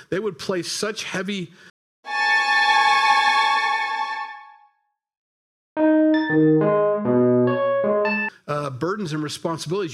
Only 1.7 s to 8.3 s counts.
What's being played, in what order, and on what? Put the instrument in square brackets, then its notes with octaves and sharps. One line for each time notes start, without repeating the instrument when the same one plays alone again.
[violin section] G#5 A5 C#6 A6
[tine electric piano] D#4
A6
D#3
G#3
B2
C#5
G#3
A5